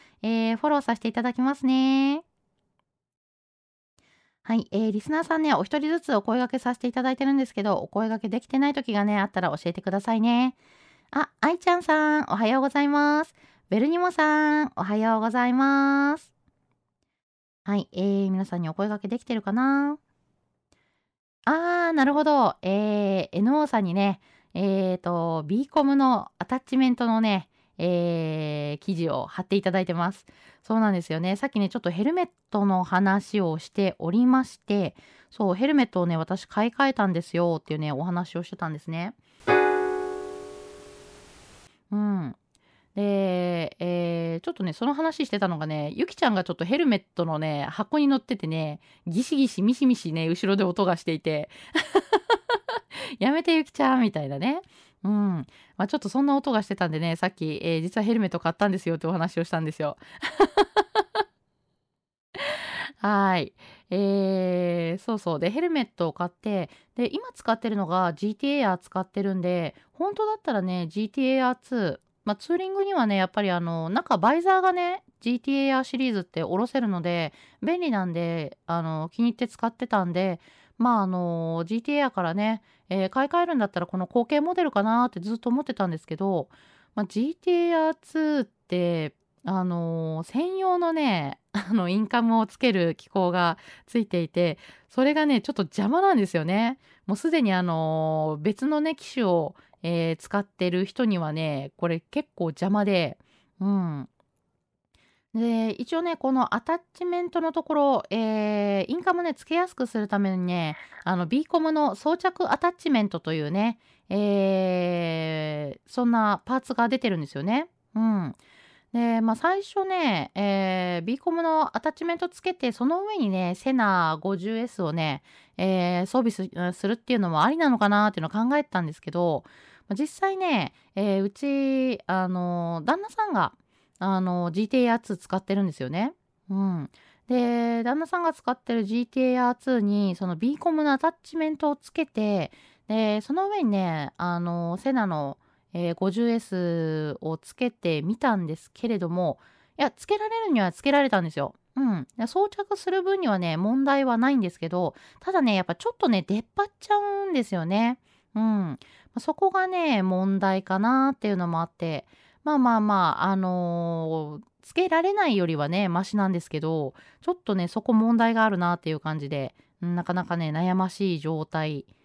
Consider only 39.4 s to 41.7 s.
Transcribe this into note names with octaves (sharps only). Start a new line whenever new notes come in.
D4 F#4 G#4 B4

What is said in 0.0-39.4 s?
えー、フォローさせていただきますね。はい、えー、リスナーさんね、お一人ずつお声掛けさせていただいてるんですけど、お声掛けできてない時がね、あったら教えてくださいね。あ、愛ちゃんさん、おはようございます。ベルニモさん、おはようございます。はい、えー、皆さんにお声掛けできてるかな？あー、なるほど。えー、NO さんにね、えーと、B コムのアタッチメントのね、えー、記事を貼っていただいてます。そうなんですよね。さっきね、ちょっとヘルメットの話をしておりまして、そう、ヘルメットをね、私買い替えたんですよっていうね、お話をしてたんですね。